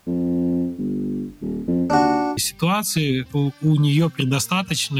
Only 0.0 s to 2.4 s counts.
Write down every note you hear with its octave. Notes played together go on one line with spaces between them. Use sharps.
F2
G1
D#1
F2
D#2 D4 F#4